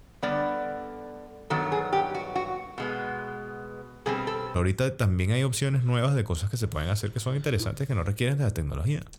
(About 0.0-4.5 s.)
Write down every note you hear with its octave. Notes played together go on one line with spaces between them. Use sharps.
D3 G3 B3 D5
G2 D#3 F#3 B3 A4
G#4
G4
F#4
F#4
B2 G#3 B3
B2 G3 C4 G#4
A4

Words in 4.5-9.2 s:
Ahorita también hay opciones nuevas de cosas que se pueden hacer que son interesantes que no requieren de la tecnología.